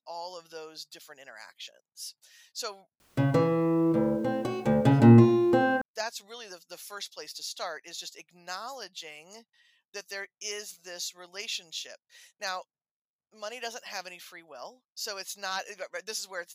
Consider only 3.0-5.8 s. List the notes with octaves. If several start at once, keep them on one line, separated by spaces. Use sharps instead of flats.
C#3
E3
D2
C4
F#4
D2
C#3
A#2
F4
C4